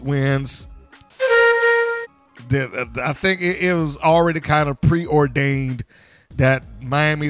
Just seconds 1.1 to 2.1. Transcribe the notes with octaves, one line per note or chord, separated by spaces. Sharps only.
C5
A#4
A#4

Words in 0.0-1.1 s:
wins